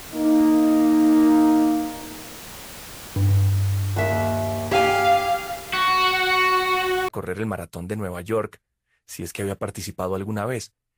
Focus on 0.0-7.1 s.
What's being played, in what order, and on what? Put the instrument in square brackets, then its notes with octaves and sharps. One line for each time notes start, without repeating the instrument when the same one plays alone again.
[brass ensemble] A#3 D#4
[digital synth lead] G2
[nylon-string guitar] D#2 E5
[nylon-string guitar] G4 G#5 [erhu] F5
[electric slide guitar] F#4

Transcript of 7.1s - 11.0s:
correr el maratón de Nueva York, si es que había participado alguna vez,